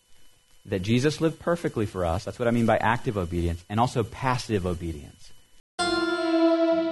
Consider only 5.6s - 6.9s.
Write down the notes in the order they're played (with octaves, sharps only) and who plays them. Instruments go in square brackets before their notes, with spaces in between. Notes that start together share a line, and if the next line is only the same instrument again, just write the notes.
[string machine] E4 [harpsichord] F4